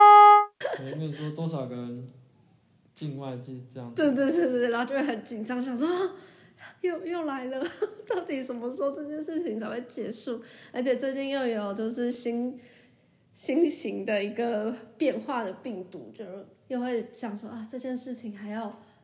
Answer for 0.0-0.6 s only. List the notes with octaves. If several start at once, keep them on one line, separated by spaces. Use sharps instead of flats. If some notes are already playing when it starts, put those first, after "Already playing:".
Already playing: G#4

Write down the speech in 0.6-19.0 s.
我跟你说多少个人境外就这样，对对对对，然后就会很紧张，想说啊又又来了，到底什么时候这件事情才会结束？而且最近又有就是新新型的一个变化的病毒，就是又会想说啊这件事情还要